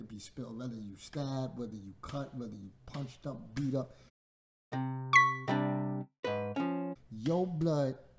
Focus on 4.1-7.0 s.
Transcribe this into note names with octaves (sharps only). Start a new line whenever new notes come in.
C3
C#6 B6
C3 G3 D4
G#2 B4
F3 C#4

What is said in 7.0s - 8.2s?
Your blood